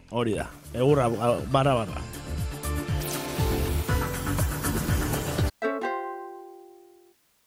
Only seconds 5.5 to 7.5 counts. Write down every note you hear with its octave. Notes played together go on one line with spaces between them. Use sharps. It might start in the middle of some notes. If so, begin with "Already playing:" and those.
C#4 A4 C5 E5
F4 G4 C5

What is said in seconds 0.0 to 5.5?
Hori da, egurra barra barra.